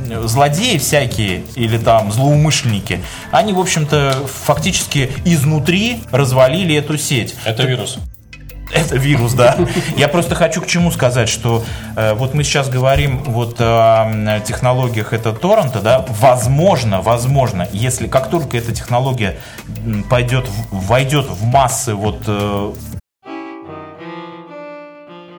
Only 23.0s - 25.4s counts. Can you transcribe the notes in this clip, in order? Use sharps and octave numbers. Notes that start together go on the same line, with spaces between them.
C#4 E4 G4
F#2 D#3
E3 F3
D4
F3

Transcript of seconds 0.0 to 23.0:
злодеи всякие или там злоумышленники, они, в общем-то, фактически изнутри развалили эту сеть. это вирус. Это вирус, да. Я просто хочу к чему сказать, что э, вот мы сейчас говорим вот о технологиях это торрента, да, возможно, возможно, если как только эта технология пойдет, войдет в массы вот э,